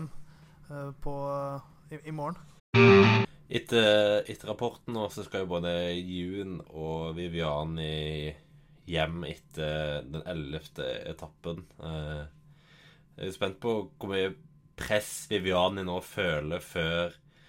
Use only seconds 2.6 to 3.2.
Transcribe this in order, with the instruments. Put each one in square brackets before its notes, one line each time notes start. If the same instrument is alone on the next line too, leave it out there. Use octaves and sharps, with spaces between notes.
[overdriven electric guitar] A#2 [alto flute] G4
[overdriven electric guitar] G2
A2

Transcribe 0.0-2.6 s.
øm uh, på, i, i morgen.